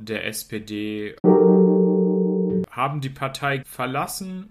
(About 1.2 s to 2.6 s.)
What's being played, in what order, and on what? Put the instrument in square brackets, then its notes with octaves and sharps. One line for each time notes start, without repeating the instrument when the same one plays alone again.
[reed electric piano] F#3 D#4 G4 A4 A#4